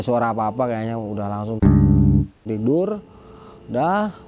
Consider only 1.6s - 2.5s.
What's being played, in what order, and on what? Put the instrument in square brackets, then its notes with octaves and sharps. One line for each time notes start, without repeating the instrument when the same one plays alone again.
[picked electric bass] C#2 G2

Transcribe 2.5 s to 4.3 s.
tidur udah,